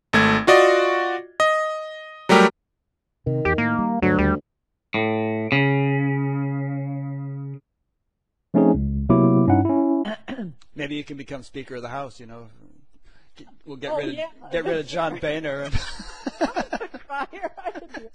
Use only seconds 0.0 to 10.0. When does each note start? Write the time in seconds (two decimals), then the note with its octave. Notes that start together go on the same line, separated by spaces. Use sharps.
0.13 G#1 A3 G#6
0.47 F4 F#4 D5 D#5
1.40 D#5
2.29 F#3 G3 A3 G4 A#4
3.27 C3 D#3
3.45 E2 G4
3.58 A2 A#3
3.79 G3
4.02 D2 G2 F#3
4.19 D#2 G3
4.94 A2
5.52 C#3
8.54 F3 A3 C4 C#4 D#4 G#4
8.74 C#2
9.09 C3 F#3 A#3 B3 E4 D6
9.47 G2 C#4 D#4 E4 F#5
9.65 C#4 E4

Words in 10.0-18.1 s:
Maybe you can become Speaker of the House. You know, Get- we'll get Oh, rid of yeah. get rid of John Boehner. And crier. I, could do it.